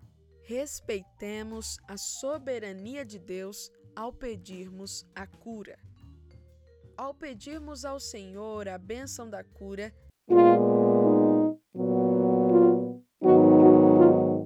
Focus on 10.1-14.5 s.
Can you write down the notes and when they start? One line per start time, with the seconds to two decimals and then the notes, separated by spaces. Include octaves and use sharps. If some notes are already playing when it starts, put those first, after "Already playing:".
10.30 A#2 G#3 B3 F4
11.03 D#4
11.77 A#2 F#3 B3
12.50 F4
13.23 G#2 D#3 F#3 B3 D#4 F#4
13.60 F#4
13.96 F4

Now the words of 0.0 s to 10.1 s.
Respeitemos a soberania de Deus ao pedirmos a cura. Ao pedirmos ao Senhor a bênção da cura,